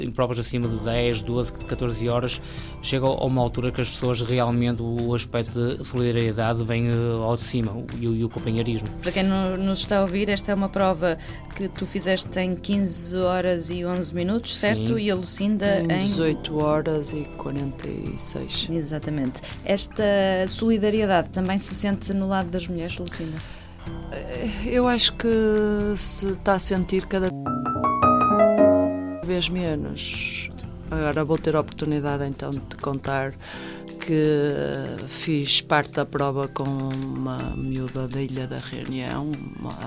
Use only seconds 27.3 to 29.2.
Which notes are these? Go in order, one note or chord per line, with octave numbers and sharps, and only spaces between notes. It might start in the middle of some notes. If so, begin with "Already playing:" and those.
Already playing: C#3
B1 E6
E6
B1
C#6
B1 D#6
D#6
G#3
E5
F#2 D#5
F#2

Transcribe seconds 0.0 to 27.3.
em provas acima de 10, 12, 14 horas, chega a uma altura que as pessoas realmente, o aspecto de solidariedade vem eh, ao de cima e, e o companheirismo. Para quem nos está a ouvir, esta é uma prova que tu fizeste em 15 horas e 11 minutos, certo? Sim. E a Lucinda em 18 horas e 46. Exatamente. Esta solidariedade também se sente no lado das mulheres, Lucinda? Eu acho que se está a sentir cada